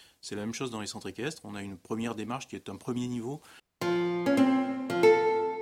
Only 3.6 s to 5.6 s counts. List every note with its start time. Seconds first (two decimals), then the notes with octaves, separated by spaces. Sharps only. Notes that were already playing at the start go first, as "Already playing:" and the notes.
3.81 F3
4.26 C#4
4.37 C4
4.90 F3
5.03 A4